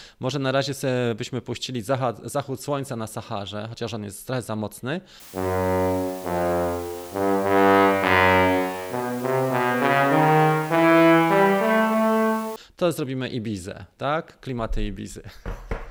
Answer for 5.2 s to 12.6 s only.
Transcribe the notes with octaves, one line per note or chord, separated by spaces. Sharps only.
F#2
F2
G2
G2
F#2
B2
C3
B2
C#3
D#3
E3
G3
A3
A3